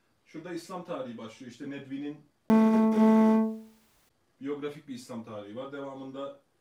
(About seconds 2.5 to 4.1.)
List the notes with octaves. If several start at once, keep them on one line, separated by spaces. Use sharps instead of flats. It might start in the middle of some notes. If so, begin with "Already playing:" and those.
Already playing: A3
A3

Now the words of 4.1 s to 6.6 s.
biyografik bir İslam tarihi var. Devamında